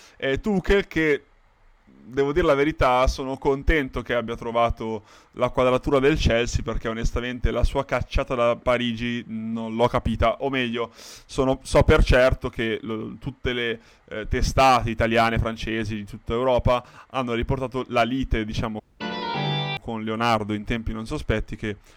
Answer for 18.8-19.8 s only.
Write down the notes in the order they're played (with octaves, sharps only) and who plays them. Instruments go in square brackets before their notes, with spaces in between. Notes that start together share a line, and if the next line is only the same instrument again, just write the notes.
[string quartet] F#3 A3 D4 F4 [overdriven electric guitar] B4
[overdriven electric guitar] B4
A#4
[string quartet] D3 G3 B3 E4 G#4 [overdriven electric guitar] G4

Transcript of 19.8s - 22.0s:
con Leonardo in tempi non sospetti che